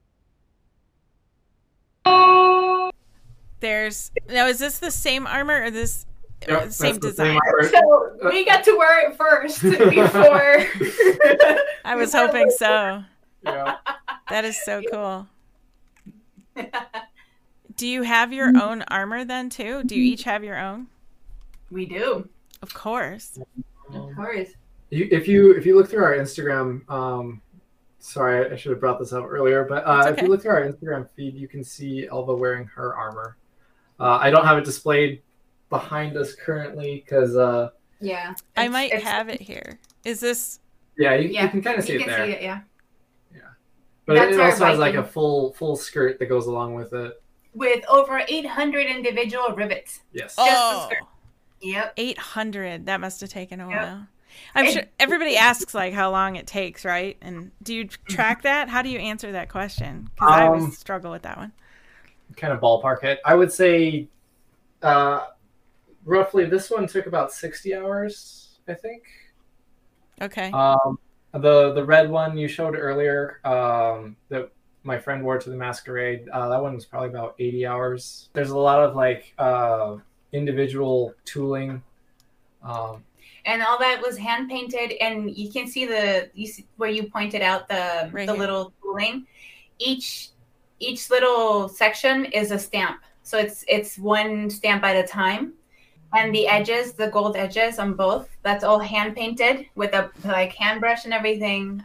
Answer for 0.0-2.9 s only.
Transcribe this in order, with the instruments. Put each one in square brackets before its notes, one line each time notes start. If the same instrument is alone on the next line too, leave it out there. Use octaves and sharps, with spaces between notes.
[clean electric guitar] F#4